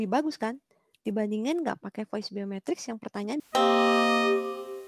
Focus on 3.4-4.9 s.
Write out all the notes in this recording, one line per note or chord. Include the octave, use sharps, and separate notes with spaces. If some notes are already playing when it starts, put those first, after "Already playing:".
A#3 C4 G4 D#5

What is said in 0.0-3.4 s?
bagus kan dibandingin nggak pakai voice biometrics yang pertanyaan